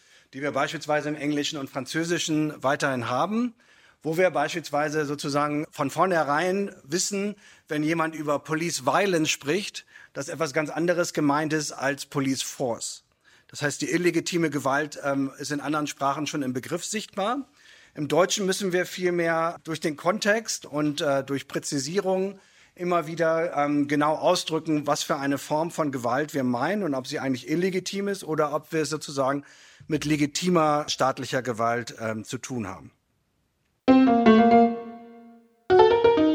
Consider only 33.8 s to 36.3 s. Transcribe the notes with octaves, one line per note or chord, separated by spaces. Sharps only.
C4
A#3
A3
A#3
A#3
F#4
A4
A#4
A#4
D#4